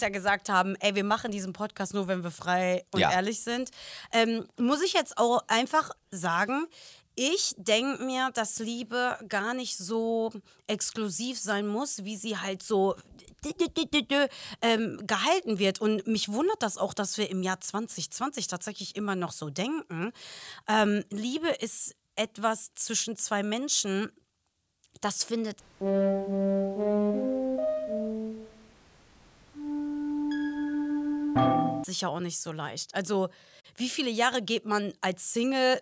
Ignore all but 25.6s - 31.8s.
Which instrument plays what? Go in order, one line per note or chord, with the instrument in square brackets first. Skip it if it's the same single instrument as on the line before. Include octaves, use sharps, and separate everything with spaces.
[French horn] G3
G3
G#3
C4
D#5
A3
[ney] D4
[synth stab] G#6
[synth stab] B2 E3 C4 [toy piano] E5 G5 D6